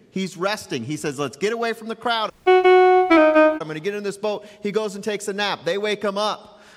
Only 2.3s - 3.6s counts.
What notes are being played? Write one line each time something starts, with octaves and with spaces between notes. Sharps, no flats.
F#4
F#4
E4
D#4
D#4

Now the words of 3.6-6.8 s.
I'm going to get in this boat. He goes and takes a nap. They wake him up.